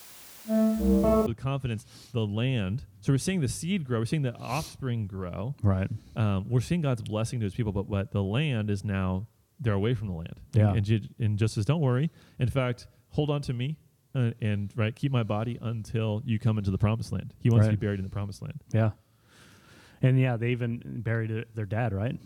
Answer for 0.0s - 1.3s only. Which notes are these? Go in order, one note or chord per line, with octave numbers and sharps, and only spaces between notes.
A3
C2
A3 A4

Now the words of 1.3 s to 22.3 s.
with confidence. The land. So we're seeing the seed grow. We're seeing the offspring grow. Right. Um, we're seeing God's blessing to His people, but but the land is now they're away from the land. Yeah. And, and, and just says, don't worry. In fact, hold on to me. uh, and right, keep my body until you come into the promised land. He wants to be buried in the promised land. Yeah. And yeah, they even buried their dad, right?